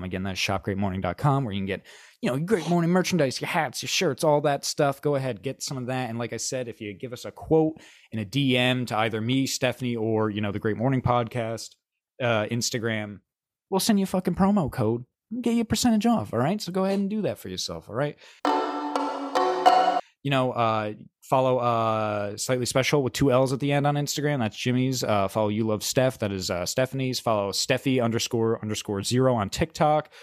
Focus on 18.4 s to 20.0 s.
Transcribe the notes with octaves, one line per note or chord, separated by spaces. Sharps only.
D4 F#4 A4
C#4
F3 F#4
F#3 F5 F#5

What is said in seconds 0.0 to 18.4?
Again, that's shopgreatmorning.com where you can get you know, great morning merchandise, your hats, your shirts, all that stuff. Go ahead, get some of that. And like I said, if you give us a quote in a DM to either me, Stephanie, or, you know, the Great Morning Podcast, uh, Instagram, we'll send you a fucking promo code and get you a percentage off. All right. So go ahead and do that for yourself. All right.